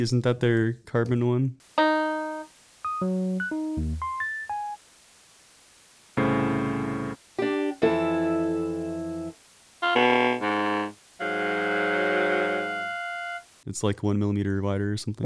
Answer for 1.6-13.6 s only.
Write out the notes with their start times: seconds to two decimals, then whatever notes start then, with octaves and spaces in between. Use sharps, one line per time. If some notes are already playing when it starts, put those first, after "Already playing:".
1.78 D#4
2.85 D#6
3.02 F#3
3.40 F#6
3.51 D#4
3.77 D#2
4.02 C6
4.20 A6
4.50 G#5
6.17 C2 A2 C#3 C#4 C5 C7
7.38 D4 G4
7.82 F2 E3 E4 A4
9.82 F4
9.95 B2
10.42 G#2
11.20 G#2 F#3 F5 F#6